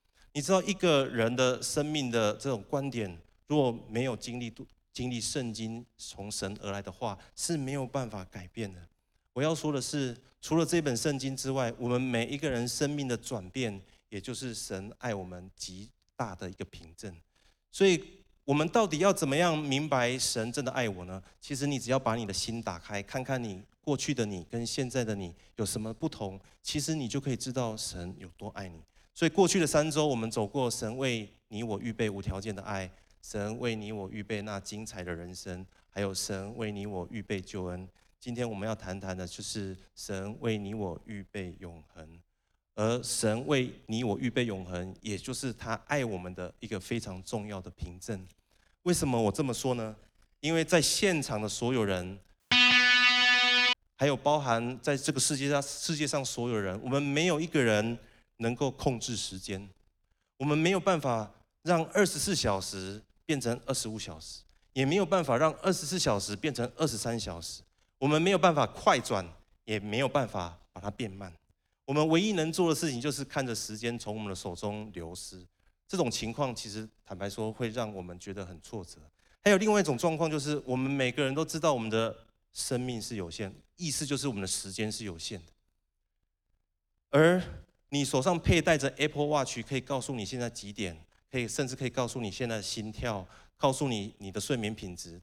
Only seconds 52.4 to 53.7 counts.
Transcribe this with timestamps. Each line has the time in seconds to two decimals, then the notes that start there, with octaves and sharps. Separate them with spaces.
52.52 B3
52.71 B3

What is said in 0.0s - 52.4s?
你知道一个人的生命的这种观点，如果没有经历经历圣经从神而来的话，是没有办法改变的。我要说的是，除了这本圣经之外，我们每一个人生命的转变，也就是神爱我们极大的一个凭证。所以。我们到底要怎么样明白神真的爱我呢？其实你只要把你的心打开，看看你过去的你跟现在的你有什么不同，其实你就可以知道神有多爱你。所以过去的三周，我们走过神为你我预备无条件的爱，神为你我预备那精彩的人生，还有神为你我预备救恩。今天我们要谈谈的就是神为你我预备永恒。而神为你我预备永恒，也就是他爱我们的一个非常重要的凭证。为什么我这么说呢？因为在现场的所有人，